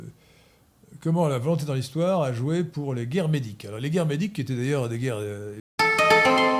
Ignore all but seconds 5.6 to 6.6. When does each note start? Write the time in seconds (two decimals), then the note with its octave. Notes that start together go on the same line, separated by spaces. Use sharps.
5.79 A4
5.98 D#5
6.10 A4
6.25 C4
6.37 C6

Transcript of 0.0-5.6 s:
comment la volonté dans l'histoire a joué pour les guerres médiques. Alors les guerres médiques, qui étaient d'ailleurs des guerres